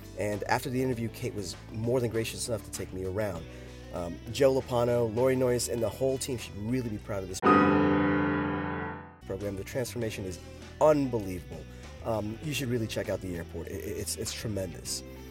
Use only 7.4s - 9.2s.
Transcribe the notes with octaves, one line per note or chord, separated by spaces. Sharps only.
F1 D2 G2 D3 D#6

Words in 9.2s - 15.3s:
program. The transformation is unbelievable um, you should really check out the airport. It, it's, it's tremendous.